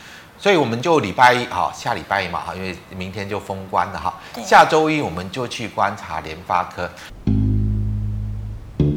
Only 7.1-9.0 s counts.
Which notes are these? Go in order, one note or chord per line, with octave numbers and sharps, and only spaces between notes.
G#1
D2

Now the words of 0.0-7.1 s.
所以我们就礼拜一哈，下礼拜一嘛哈，因为明天就封关了哈，下周一我们就去观察联发科，